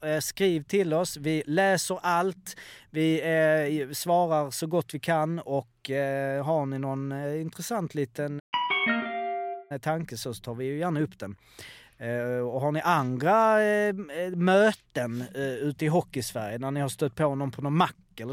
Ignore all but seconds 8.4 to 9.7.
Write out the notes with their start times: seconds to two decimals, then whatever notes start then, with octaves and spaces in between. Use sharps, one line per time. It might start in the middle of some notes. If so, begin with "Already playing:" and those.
8.54 B5
8.70 G4 F#5 C#6
8.86 A#3 D#5 F6
9.02 G4 F5